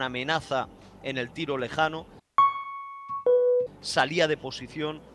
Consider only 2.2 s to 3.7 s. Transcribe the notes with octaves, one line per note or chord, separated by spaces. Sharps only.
C#6
B4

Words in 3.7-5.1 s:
Salía de posición.